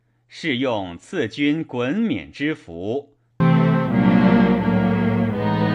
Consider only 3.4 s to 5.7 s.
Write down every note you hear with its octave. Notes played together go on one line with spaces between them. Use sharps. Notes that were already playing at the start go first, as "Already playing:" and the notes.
Already playing: C3 E3 A3 C4
C2 A#2 F#3 A#3 D4
A2 F#3 A#3
A2 E3 G#3 B3 D#4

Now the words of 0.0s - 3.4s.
是用赐君衮冕之服，